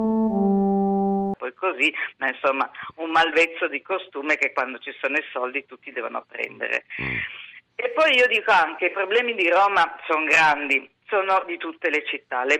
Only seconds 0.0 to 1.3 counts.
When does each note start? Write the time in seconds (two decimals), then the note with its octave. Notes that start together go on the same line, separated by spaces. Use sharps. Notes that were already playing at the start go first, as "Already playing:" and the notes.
Already playing: A3
0.30 G3